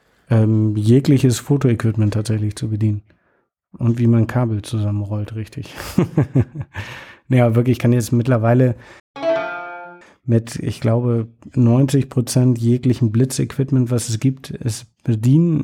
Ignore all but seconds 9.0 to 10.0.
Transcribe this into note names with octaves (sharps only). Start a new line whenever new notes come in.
C#4
E4
A3
F3